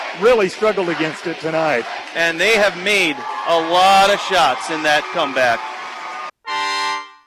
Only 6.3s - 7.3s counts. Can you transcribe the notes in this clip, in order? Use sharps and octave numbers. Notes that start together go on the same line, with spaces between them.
D4 G4 A#4 A5 C6